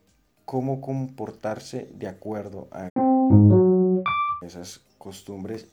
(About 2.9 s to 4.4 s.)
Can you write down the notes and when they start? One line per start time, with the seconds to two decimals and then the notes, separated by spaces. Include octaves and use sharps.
2.96 C4
3.30 G#2
3.50 F#3
4.06 D6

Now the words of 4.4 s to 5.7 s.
esas costumbres